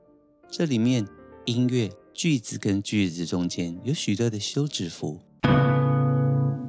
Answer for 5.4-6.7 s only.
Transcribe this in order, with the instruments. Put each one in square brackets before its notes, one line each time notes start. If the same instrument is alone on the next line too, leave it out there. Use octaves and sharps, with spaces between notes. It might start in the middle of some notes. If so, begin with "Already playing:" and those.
[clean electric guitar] A2 C#3 B3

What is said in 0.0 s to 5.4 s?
这里面音乐句子跟句子中间有许多的休止符，